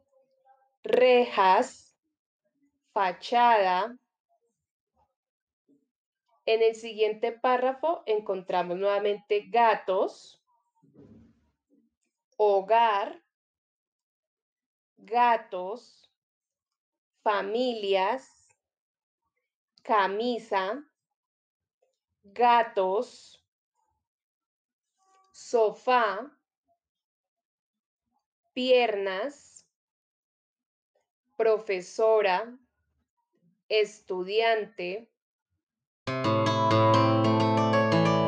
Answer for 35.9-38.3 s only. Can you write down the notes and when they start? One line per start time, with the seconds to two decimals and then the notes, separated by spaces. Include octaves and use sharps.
36.07 C3
36.24 A2
36.46 E4
36.71 A2
36.94 C4
37.24 A3
37.40 A3
37.57 D5
37.73 C#5
37.92 E3
38.05 D5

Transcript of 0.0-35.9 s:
Rejas fachada. En el siguiente párrafo encontramos nuevamente gatos, hogar, gatos, familias, camisa, gatos, sofá, piernas, profesora, estudiante,